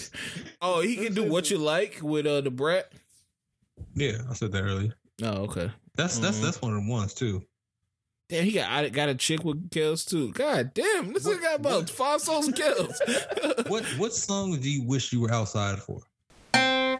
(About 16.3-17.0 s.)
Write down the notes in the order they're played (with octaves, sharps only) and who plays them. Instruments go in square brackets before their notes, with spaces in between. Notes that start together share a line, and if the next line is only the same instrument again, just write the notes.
[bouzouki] C4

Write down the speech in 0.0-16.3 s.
oh, he can do what you like with uh the brat. Yeah, I said that earlier. Oh, okay. That's that's Mhm. that's one of the ones too. Damn, he got I got a chick with Kells too. God damn, this What- nigga got about what- five songs with Kells. What what songs do you wish you were outside for